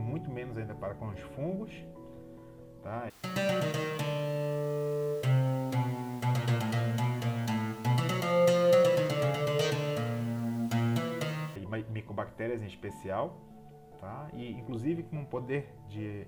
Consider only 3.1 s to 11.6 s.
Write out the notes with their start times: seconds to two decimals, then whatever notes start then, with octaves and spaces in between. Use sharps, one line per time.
3.24 F#3
3.36 G3
3.49 F#3
3.61 D#3
3.74 D#3
3.99 D3
5.23 C3
5.72 B2
6.22 B2
6.35 A#2
6.48 A#2
6.60 A2
6.72 A#2
6.98 B2
7.22 A#2
7.48 A2
7.85 B2
7.98 E3
8.09 F#3
8.22 F3
8.47 F3
8.73 F#3
8.85 E3
8.97 D#3
9.10 D3
9.22 C#3
9.34 D3
9.47 D3
9.59 D#3
9.72 D3
9.97 A#2
10.71 A#2
10.96 E3
11.21 D#3